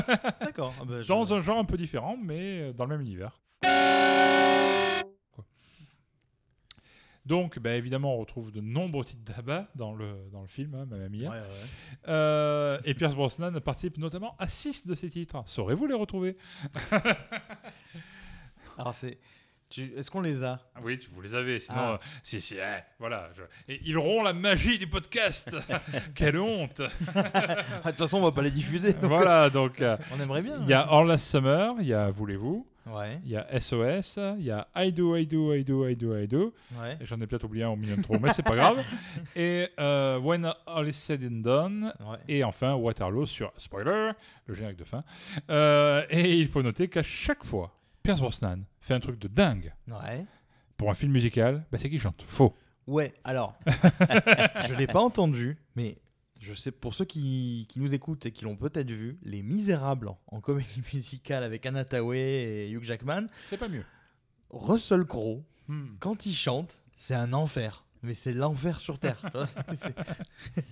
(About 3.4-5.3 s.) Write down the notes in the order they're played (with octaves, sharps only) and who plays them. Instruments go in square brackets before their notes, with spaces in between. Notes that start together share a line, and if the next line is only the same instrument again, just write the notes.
[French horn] G3 [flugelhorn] C#4 [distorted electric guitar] F#4 F5 [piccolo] F#5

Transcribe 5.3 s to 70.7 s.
Quoi. Donc, bah, évidemment, on retrouve de nombreux titres d'Abba dans le, dans le film, hein, Mamma Mia. Ouais, ouais. Euh, et Pierce Brosnan participe notamment à 6 de ces titres. Saurez-vous les retrouver? Alors, c'est. Est-ce qu'on les a Ah Oui, tu- vous les avez, sinon, Ah. euh, si, si, eh, voilà. je- Et ils auront la magie du podcast. Quelle honte. Ah, De toute façon, on va pas les diffuser. donc, voilà, donc euh, On aimerait bien. Il y a All Last Summer, il y a Voulez-vous, Ouais. il y a SOS, il y a I Do, I Do, I Do, I Do, I Do. Ouais. J'en ai peut-être oublié un au milieu de trop, mais c'est pas grave. Et euh, When All Is Said and Done. Ouais. Et enfin Waterloo sur spoiler, le générique de fin. Euh, et il faut noter qu'à chaque fois, Pierce Brosnan fait un truc de dingue. Ouais. Pour un film musical, bah, c'est qu'il chante. Faux. Ouais, alors, je l'ai pas entendu, mais je sais pour ceux qui, qui nous écoutent et qui l'ont peut-être vu, Les Misérables en, en comédie musicale avec Anna Tawai et Hugh Jackman, C'est pas mieux. Russell Crowe, Hmm. quand il chante, c'est un enfer. Mais c'est l'enfer sur terre.